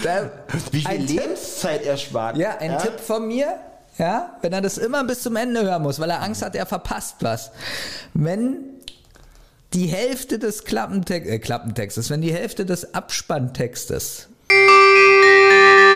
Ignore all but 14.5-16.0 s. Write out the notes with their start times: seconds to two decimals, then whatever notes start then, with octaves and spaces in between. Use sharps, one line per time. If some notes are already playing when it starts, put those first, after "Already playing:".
Already playing: G4 C7 D7
14.68 D6
14.96 D#7
15.23 A#6
15.50 A6
15.78 A6